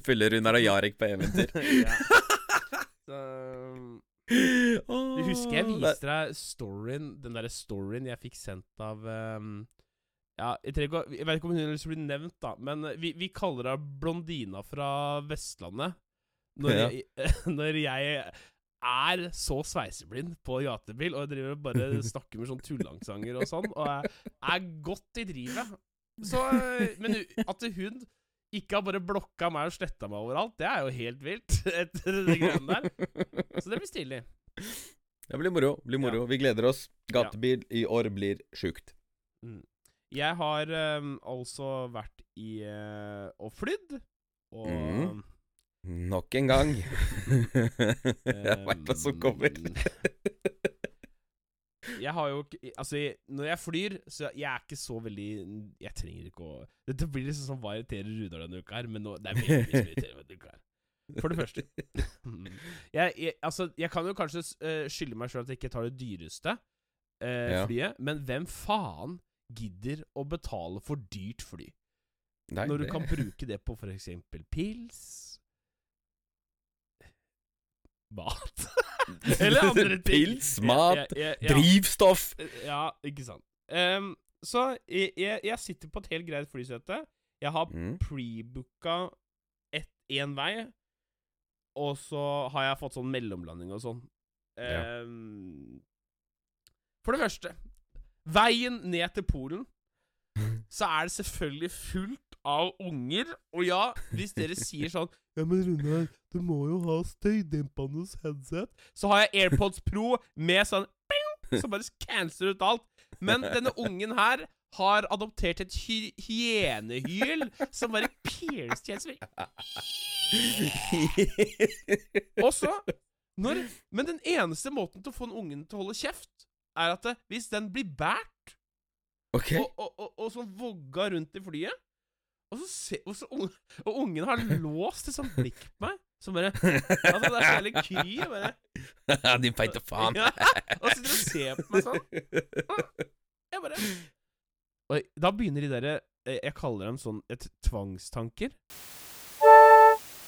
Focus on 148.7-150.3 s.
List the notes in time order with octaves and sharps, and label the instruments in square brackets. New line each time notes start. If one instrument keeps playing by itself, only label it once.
[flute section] A4 D5 A5